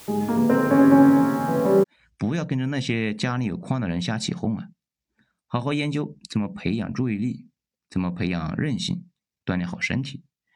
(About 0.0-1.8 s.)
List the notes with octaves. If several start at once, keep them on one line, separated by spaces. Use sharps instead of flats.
G#2 G#3
A#3
E3
C4
E3
C#4
E3 C#4
E3
E3
G3